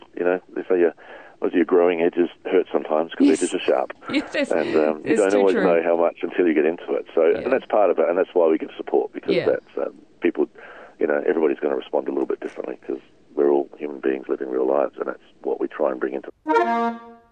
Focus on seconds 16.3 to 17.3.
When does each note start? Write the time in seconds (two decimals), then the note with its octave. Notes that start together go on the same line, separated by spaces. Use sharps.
16.48 D#4
16.53 A#4
16.58 F4
16.63 A#3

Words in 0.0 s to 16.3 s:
you know, they say your growing edges hurt sometimes because Yes. edges are sharp, Yes, and um, you don't always true. know how much until you get into it. So, Yeah. and that's part of it, and that's why we give support because Yeah. that's um, people, you know, everybody's going to respond a little bit differently because we're all human beings living real lives, and that's what we try and bring into